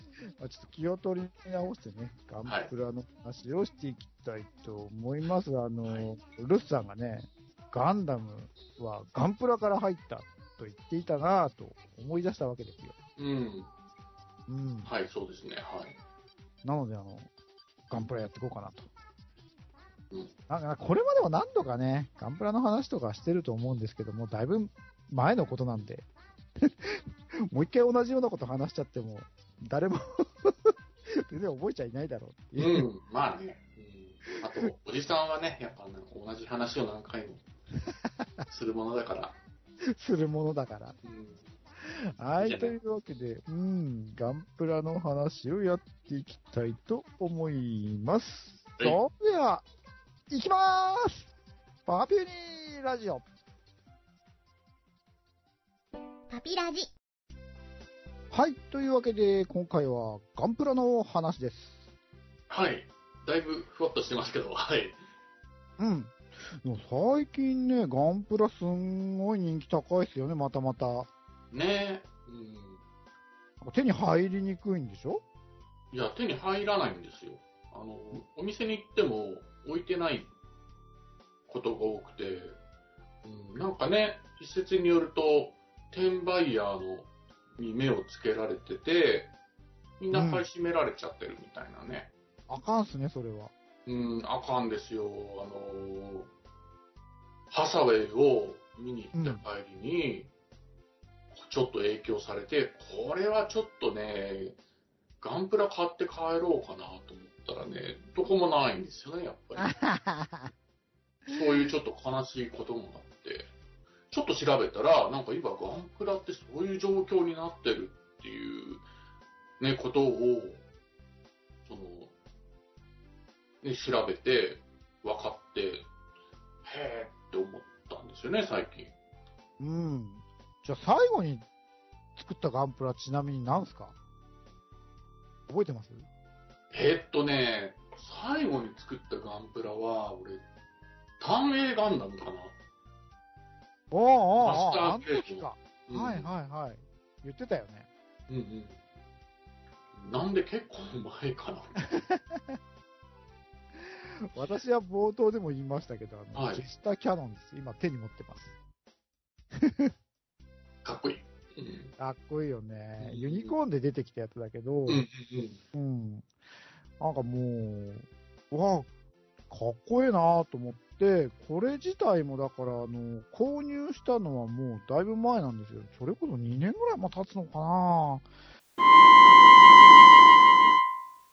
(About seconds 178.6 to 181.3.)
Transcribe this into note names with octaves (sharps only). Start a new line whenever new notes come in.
B5 C6